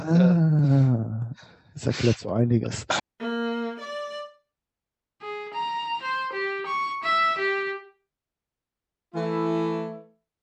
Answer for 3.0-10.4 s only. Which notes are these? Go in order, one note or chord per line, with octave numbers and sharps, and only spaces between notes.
A#3
D5
G#4
A#5
C5
G4
C#6
E5
G4
E3 A3 E4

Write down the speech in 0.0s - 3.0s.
Äh, Ah, das erklärt so einiges.